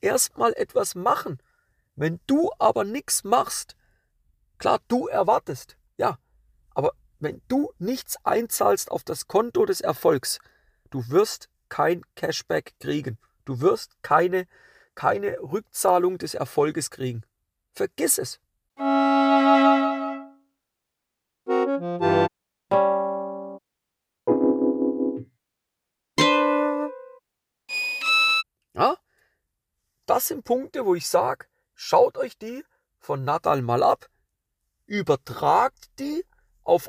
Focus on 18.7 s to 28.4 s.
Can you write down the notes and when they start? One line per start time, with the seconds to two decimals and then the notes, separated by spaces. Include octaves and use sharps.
18.81 C#4 E5
21.49 C4 F#4 A#4
21.65 C#4
21.79 F3
22.01 G2 E3 F4 G4 A5
22.71 G3 C#4
24.27 C4 C#4 D#4 F4 G#4 B4
26.18 D4 B4 C5 C6
27.70 D#7
28.04 E6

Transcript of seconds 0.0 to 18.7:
erstmal etwas machen. Wenn du aber nichts machst, klar, du erwartest, ja, aber wenn du nichts einzahlst auf das Konto des Erfolgs, du wirst kein Cashback kriegen. Du wirst keine, keine Rückzahlung des Erfolges kriegen. Vergiss es.